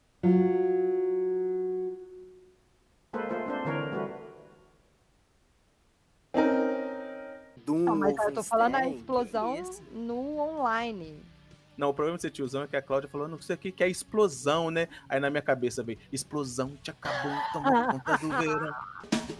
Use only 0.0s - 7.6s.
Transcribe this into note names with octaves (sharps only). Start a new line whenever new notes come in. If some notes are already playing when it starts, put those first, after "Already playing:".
F#3 F4
G#3 A#3 A4 B4 C5
A3 F4 C5
C4 D4 C5
D3 E3 A#4 C#5
G3 A3 F#4 B4
C4 C#4 D#4 A#4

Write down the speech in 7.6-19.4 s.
Doom, Não, mas eu tô falando a explosão no online. Não, o problema de ser tiozão é que a Cláudia falou, não sei o que, que é explosão, né? Aí na minha cabeça veio, explosão te acabou, tomou conta do verão.